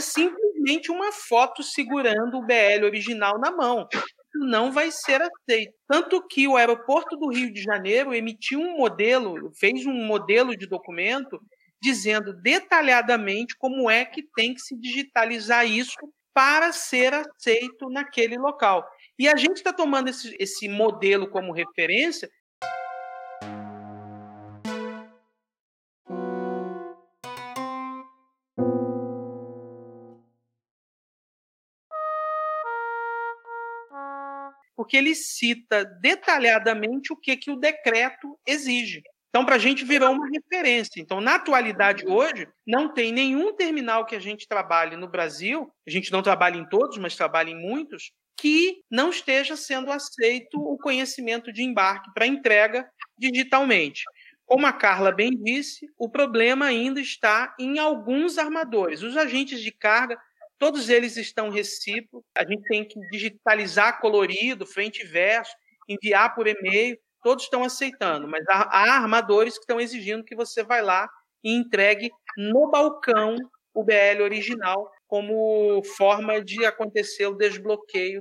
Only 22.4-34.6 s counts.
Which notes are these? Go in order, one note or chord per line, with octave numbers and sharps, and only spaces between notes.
C5 F5 F#5
G#2
A3 B4
F#3 B3 F4 F#4 B4
B3
B3
C4
A#2 B3 C4
D#5
A#4
A#4
C#4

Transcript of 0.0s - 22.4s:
simplesmente uma foto segurando o BL original na mão. Não vai ser aceito. Tanto que o aeroporto do Rio de Janeiro emitiu um modelo, fez um modelo de documento dizendo detalhadamente como é que tem que se digitalizar isso para ser aceito naquele local. E a gente está tomando esse, esse modelo como referência